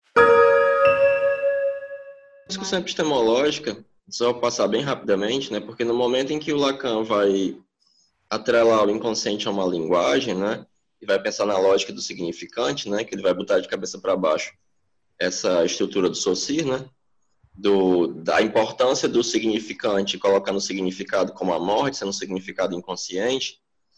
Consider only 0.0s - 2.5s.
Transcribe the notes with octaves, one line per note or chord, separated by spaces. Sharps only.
A#4 C#5 D#6 G#6
E7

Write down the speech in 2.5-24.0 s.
discussão epistemológica, só passar bem rapidamente, né? Porque no momento em que o Lacan vai atrelar o inconsciente a uma linguagem, né? E vai pensar na lógica do significante, né? Que ele vai botar de cabeça para baixo essa estrutura do Saussure, né? Do, da importância do significante, colocando o significado como a morte, sendo um significado inconsciente,